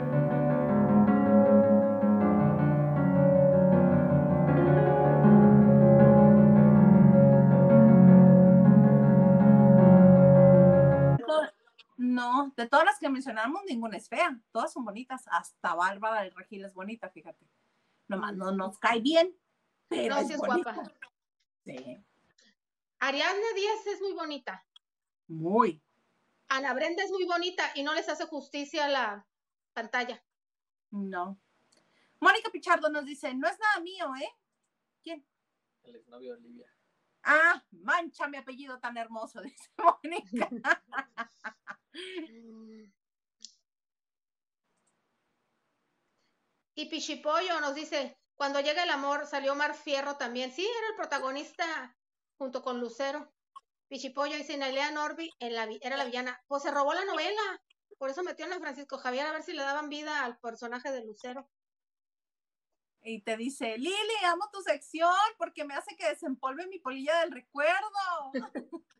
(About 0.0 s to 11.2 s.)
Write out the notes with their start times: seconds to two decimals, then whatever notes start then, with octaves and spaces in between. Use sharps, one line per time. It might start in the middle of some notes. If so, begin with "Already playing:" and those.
Already playing: D2 B3
0.12 D3
0.30 D3 B3
0.50 D2
0.69 G#2
0.88 G#2
1.07 G#2 C#4
1.26 G#2
1.45 G#2
1.63 G#2
1.82 G#2
2.01 G#2
2.20 F2 D4
2.39 D3
2.59 D3
2.77 F2
2.96 F#2 C#4
3.15 D3
3.35 D3
3.53 F#2
3.72 F2 B3
3.91 D3
4.10 D3
4.29 F2
4.47 D2 C#4
4.57 F4
4.66 D3 F#4
4.77 G#4
4.85 D3 F#4
5.04 D2
5.23 F2 G#3
5.42 C#3
5.61 C#3
5.81 F2
5.99 D2 G#3
6.18 D3
6.36 D3
6.56 D2
6.75 F#2
6.94 C#3
7.13 C#3
7.32 F#2
7.51 D2 B3
7.69 C#3 A3
7.88 C#3 F#3
8.07 D2
8.26 D2
8.46 C#3
8.64 C#3 G#3
8.84 D2
9.03 F#2
9.21 C#3
9.39 C#3 G#3
9.59 F#2
9.78 F2 F#3
9.97 C#3
10.16 C#3
10.35 F2
10.54 F2
10.73 C#3
10.91 C#3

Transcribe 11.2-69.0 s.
no. No, de todas las que mencionamos, ninguna es fea. Todas son bonitas. Hasta Bárbara del Regil es bonita, fíjate. Nomás no nos cae bien, pero No, es sí es bonita. guapa. Sí, Ariadne Díaz es muy bonita. muy. Ana Brenda es muy bonita y no les hace justicia a la pantalla. No. Mónica Pichardo nos dice, no es nada mío, ¿eh? ¿Quién? El exnovio de Olivia. Ah, mancha mi apellido tan hermoso, dice Mónica. Y Pichipollo nos dice, cuando llega el amor, salió Mar Fierro también. Sí, era el protagonista junto con Lucero. Pichipollo dice, Nailea Norby en la, era la villana. Pues se robó la novela. Por eso metieron a Francisco Javier a ver si le daban vida al personaje de Lucero. Y te dice, Lili, amo tu sección porque me hace que desempolve mi polilla del recuerdo.